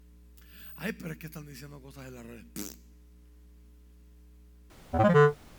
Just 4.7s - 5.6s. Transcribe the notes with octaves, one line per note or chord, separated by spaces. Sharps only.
E2
A2
G#3
F3
D3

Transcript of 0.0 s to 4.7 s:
Ay, pero es que están diciendo cosas en las redes.